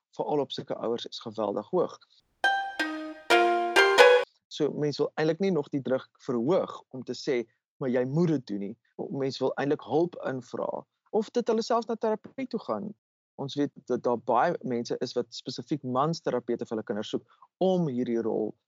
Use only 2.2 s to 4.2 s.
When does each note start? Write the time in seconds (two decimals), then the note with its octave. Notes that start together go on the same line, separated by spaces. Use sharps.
2.44 G5
2.79 D#4
3.30 A#3 F4 A#4
3.76 G4 A#4 C6
3.98 A#4 B4 C#5 G#5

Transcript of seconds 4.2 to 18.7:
So mense wil eintlik nie nog die druk verhoog om te sê maar jy moet dit doen nie. Mense wil eintlik hulp invra of dit hulle self na terapie toe gaan. Ons weet dat daar baie mense is wat spesifiek mansterapeute vir hulle kinders soek om hierdie rol